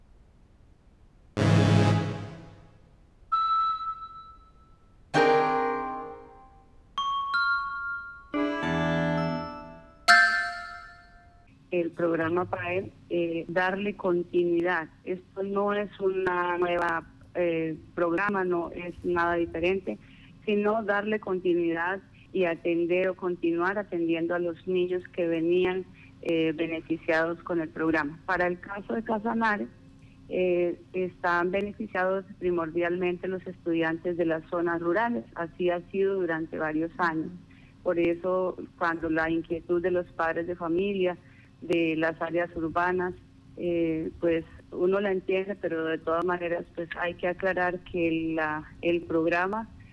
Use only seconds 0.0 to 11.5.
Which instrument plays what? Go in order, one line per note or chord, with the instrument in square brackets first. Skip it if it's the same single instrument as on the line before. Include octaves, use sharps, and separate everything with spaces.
[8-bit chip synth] G#2 C#3 E3
[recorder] E6
[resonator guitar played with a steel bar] D#3 C4 D4 G4 G#4 A#4
[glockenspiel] C#6
F6
[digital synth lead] D4 [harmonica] E4 [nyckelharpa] G#4 B5
[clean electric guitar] E2 [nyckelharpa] D4 [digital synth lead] A5
[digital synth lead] E6
[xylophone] F5 E6 F6 G6 A6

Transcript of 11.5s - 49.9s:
el programa para él, eh, darle continuidad. Esto no es una nueva eh, programa, no es nada diferente, sino darle continuidad y atender o continuar atendiendo a los niños que venían eh, beneficiados con el programa. Para el caso de Casanare, eh, están beneficiados primordialmente los estudiantes de las zonas rurales, así ha sido durante varios años. Por eso, cuando la inquietud de los padres de familia, de las áreas urbanas, eh, pues uno la entiende, pero de todas maneras pues hay que aclarar que la, el programa